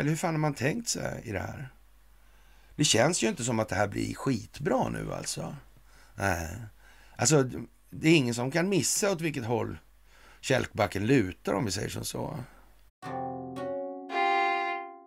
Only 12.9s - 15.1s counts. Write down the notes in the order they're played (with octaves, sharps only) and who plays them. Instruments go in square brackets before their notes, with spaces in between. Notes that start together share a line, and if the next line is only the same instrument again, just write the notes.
[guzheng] F2 C3 F#4
C#4 F#4
[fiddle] F4 G4